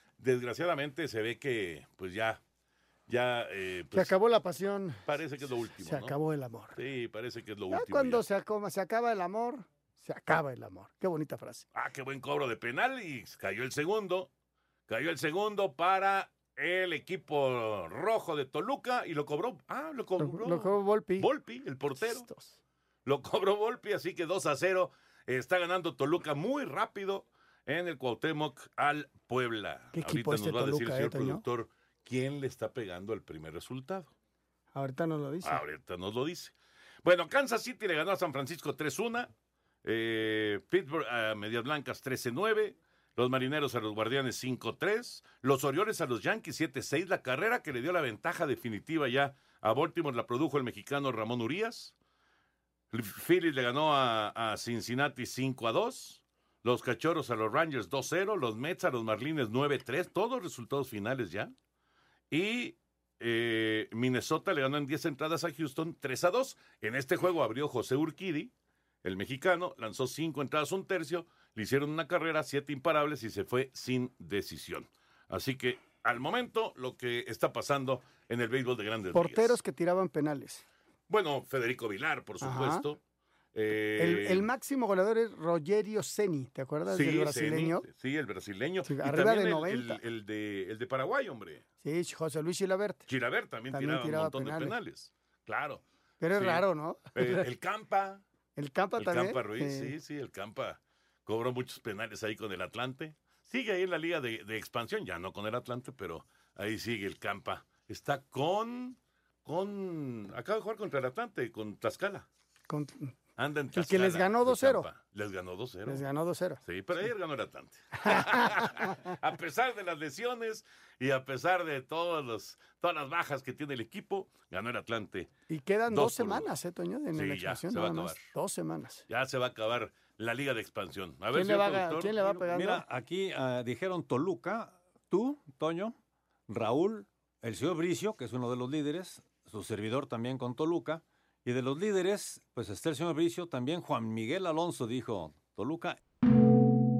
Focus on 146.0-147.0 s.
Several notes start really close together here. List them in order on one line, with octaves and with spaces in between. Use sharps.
B3 A3 C3